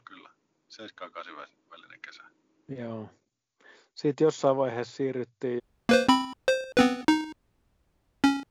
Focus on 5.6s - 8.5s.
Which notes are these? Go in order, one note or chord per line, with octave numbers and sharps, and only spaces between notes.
A#3 B4 C5
C4 B5
C5
B3 C4 B4
D#4
C#4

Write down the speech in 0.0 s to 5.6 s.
kyllä. 7 ja 8 vä- välinen kesä. Joo. Sitten jossain vaiheessa siirryttiin